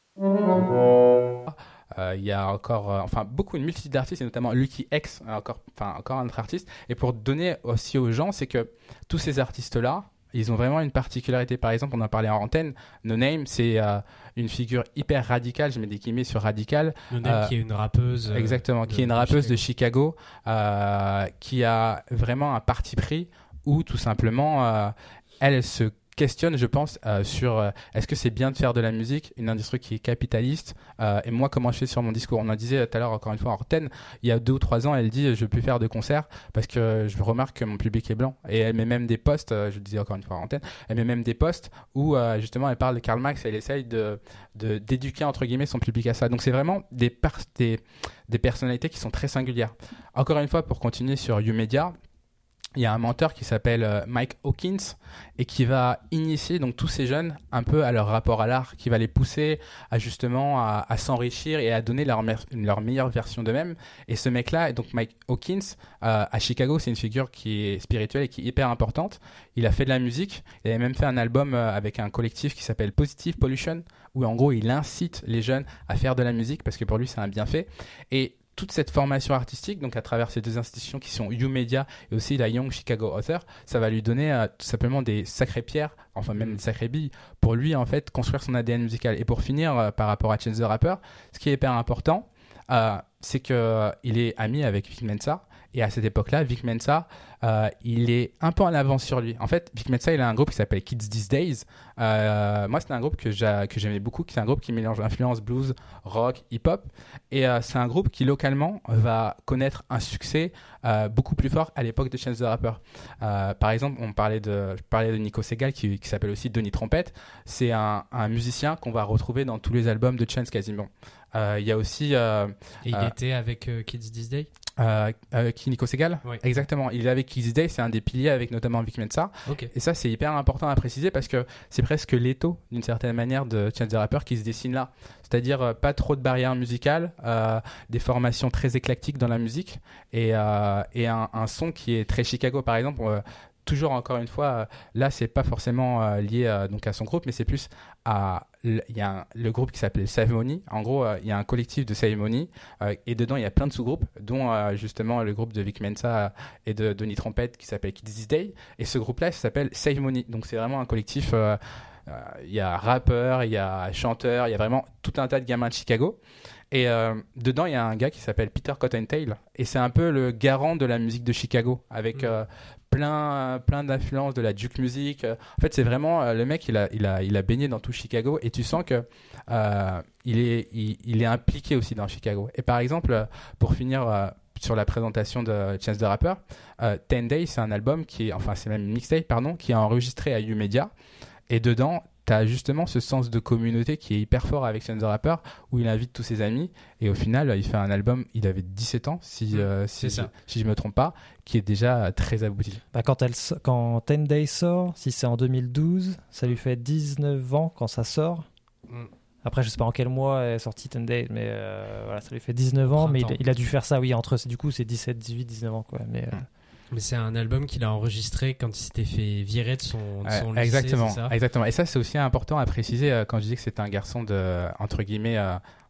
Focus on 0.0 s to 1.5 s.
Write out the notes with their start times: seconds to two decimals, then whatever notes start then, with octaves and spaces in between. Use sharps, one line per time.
0.19 G3
0.30 G#3
0.42 F#3
0.54 A2
0.65 B2